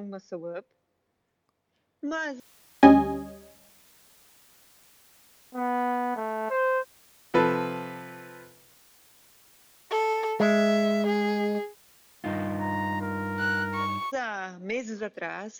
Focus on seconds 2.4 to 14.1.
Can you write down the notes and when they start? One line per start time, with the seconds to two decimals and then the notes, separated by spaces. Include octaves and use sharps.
2.83 D2 G3 C#4 D#5 G#5
5.55 B3
6.16 A3
6.50 C5
7.34 C3 F3 A4 B4
9.91 A4
10.40 G#3 E5
11.07 G#4
12.24 G2 D#4 F4
12.60 A#5
13.01 A#4
13.39 F#6
13.74 C#6